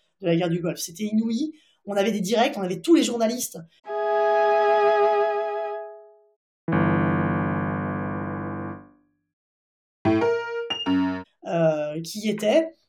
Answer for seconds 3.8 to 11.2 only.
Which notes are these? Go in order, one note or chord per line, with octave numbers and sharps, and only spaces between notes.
G#4 E5 G#5
G1 E3
A2
A#4
F7
F#2